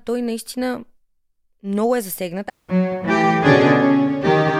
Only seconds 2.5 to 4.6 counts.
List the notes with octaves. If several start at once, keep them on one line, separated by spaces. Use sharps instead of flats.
F#3
E3 A3 G4
B2 D3 C#4 D4 G#4
C#4
D#3 G4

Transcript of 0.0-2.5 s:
Той наистина много е засегнат.